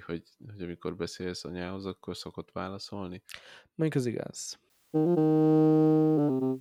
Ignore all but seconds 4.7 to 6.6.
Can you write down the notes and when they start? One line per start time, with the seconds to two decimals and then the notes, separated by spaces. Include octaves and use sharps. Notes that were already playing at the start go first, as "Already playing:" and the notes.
4.94 D#3
5.06 F3
5.17 D#3
6.18 D3
6.29 C3
6.41 C3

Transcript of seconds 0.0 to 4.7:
hogy, hogy amikor beszélsz anyához, akkor szokott válaszolni. Mondjuk az igaz.